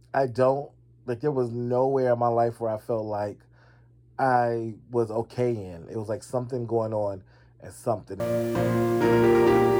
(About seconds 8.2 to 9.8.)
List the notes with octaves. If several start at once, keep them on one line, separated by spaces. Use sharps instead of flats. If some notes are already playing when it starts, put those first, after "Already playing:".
Already playing: A#2 F3 D5
A#2 F3 C5
A#2 F3 A#4
A#4
G4
A#4
A#2 F3 G4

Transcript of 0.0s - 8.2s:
I don't, like, there was nowhere in my life where I felt like I was okay in. It was like something going on and something.